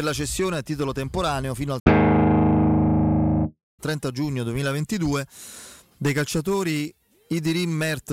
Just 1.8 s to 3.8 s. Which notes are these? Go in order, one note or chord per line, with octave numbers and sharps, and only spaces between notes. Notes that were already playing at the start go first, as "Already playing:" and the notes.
D#2 G#2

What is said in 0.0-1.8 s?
la cessione a titolo temporaneo fino al